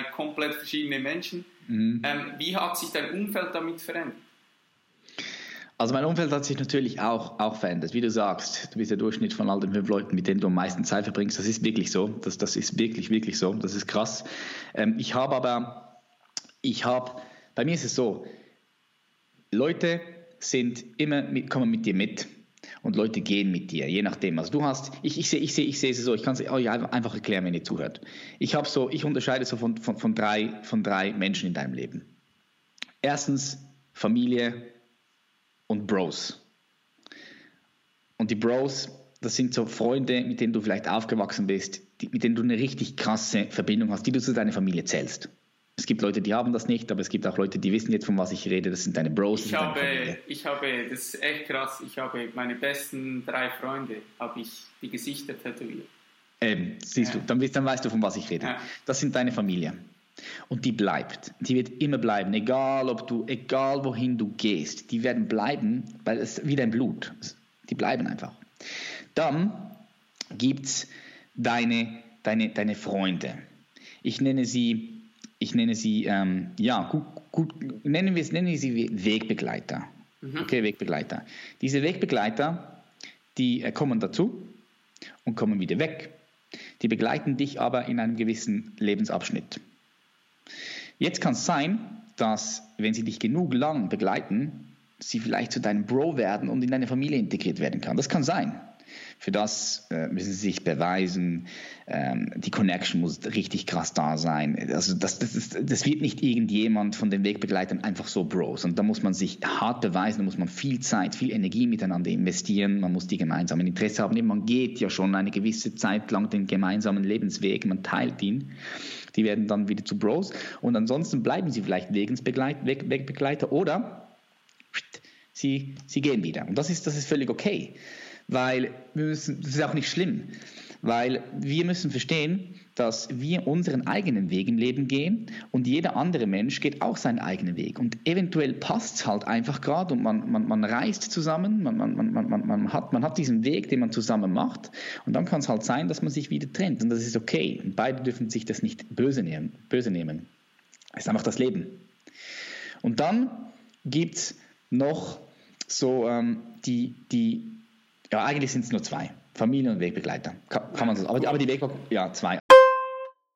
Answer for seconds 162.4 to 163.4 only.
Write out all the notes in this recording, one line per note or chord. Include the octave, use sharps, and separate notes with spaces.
C5